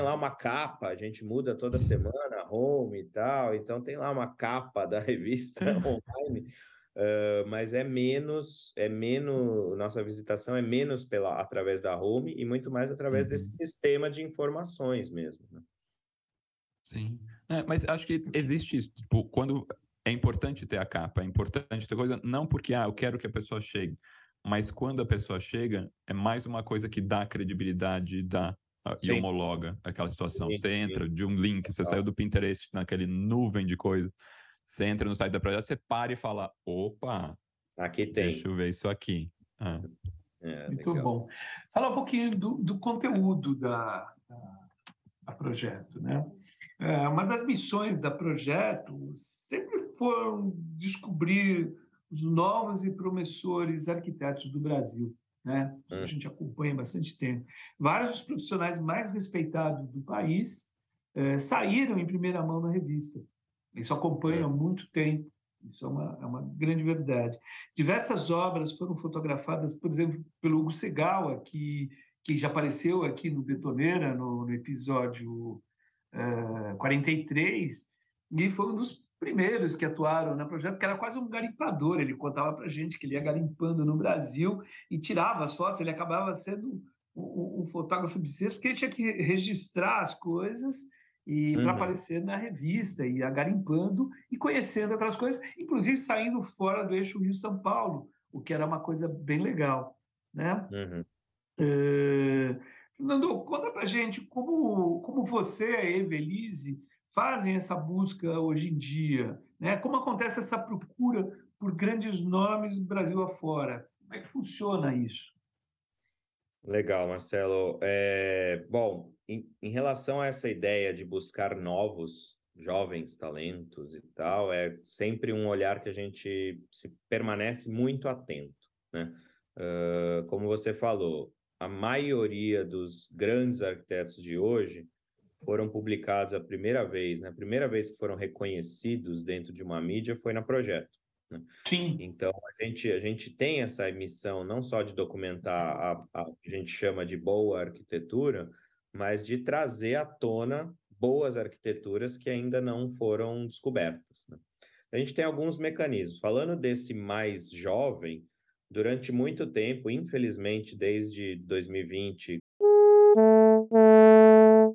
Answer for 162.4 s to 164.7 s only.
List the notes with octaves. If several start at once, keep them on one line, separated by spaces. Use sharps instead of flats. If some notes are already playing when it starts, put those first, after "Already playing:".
G#4
A3
A3